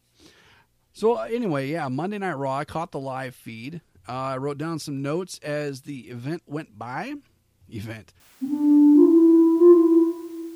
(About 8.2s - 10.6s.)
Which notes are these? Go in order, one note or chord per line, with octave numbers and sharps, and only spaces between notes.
C4
D4
F4
E4
F4
E4
E4